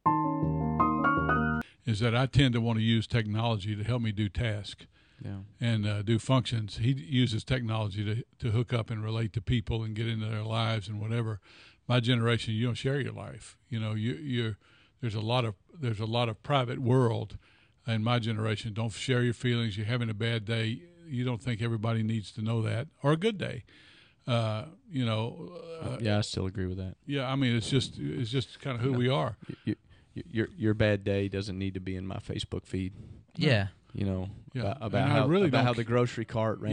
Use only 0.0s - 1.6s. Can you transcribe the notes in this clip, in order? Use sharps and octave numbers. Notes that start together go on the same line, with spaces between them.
D#3 A5 C6
C#4
D#2
A#3
D#3 C6 D#6
C#4
C#6 F6
D#2
D#6 F#6
A#3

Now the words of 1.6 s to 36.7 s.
is that I tend to want to use technology to help me do tasks yeah and uh, do functions. He uses technology to, to hook up and relate to people and get into their lives and whatever. My generation, you don't share your life. You know, you you there's a lot of there's a lot of private world in my generation. Don't share your feelings. You're having a bad day. You don't think everybody needs to know that or a good day. Uh, you know, uh, yeah i still agree with that yeah. I mean, it's just it's just kind of who we are. you, you, your your bad day doesn't need to be in my facebook feed Yeah. You know Yeah, about, and about I how really about how the grocery cart ran